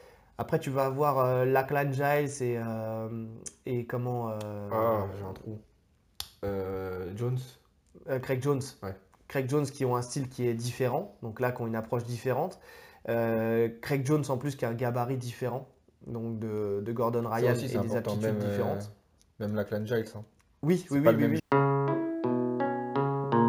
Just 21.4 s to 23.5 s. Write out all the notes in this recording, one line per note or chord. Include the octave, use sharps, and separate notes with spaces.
C#3
E4
B2
C#4
C#3
A#2